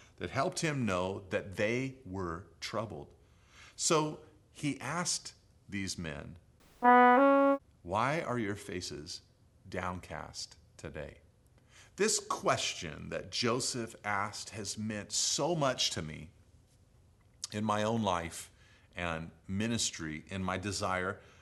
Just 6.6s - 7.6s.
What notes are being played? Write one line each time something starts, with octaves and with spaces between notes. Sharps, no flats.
B3
C#4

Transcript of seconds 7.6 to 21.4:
Why are your faces downcast today? This question that Joseph asked has meant so much to me in my own life and ministry in my desire